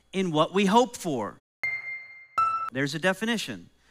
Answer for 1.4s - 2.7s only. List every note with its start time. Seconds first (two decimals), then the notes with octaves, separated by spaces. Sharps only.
1.63 C7
2.38 E6